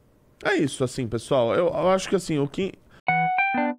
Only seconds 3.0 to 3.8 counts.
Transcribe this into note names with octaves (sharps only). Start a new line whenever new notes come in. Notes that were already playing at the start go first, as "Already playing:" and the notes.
E3 F#5
G5
B3 D4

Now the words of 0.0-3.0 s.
É isso, assim, pessoal. Eu, eu acho que assim, o que.